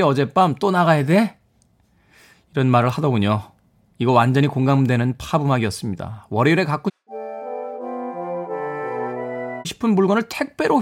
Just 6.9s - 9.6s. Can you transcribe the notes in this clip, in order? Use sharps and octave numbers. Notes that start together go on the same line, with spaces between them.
A3 A4 D5 G5
B3
B3 F4 C5 G5 B5
F3
D3 A4 C5 G5 B5
B2
B4 E5 B5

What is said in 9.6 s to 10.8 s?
싶은 물건을 택배로